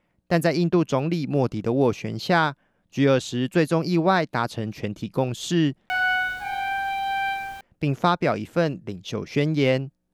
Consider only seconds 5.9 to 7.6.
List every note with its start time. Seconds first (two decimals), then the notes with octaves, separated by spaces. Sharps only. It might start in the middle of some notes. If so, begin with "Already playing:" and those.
Already playing: F#5
6.42 G5